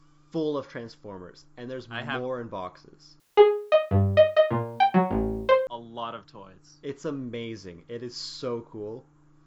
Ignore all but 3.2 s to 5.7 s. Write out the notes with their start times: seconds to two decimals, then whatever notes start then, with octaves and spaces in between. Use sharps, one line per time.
3.37 G#4
3.72 D#5
3.91 G2
4.17 D#5
4.36 D#5
4.51 A#2
4.80 G5
4.94 F#3
5.11 A1
5.49 C5